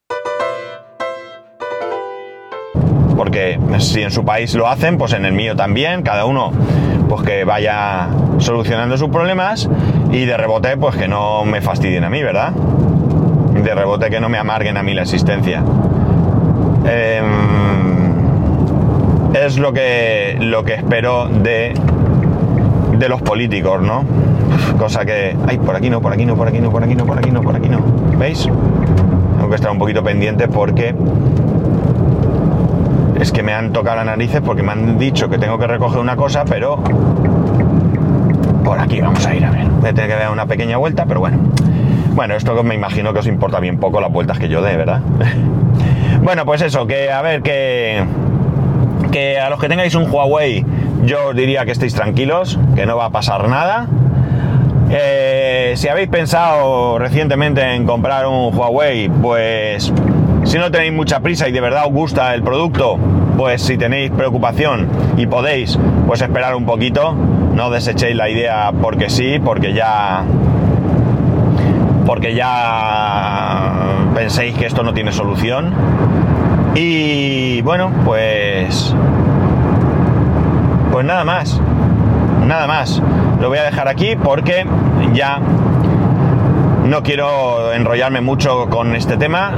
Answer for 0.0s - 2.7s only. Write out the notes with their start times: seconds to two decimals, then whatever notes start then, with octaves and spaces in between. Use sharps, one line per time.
0.10 B4 D5
0.25 B4 D5
0.40 C5 E5
1.00 C5 E5
1.60 B4 D5
1.70 B4 D5
1.80 F4 A4
1.90 G4 B4
2.52 A4 C5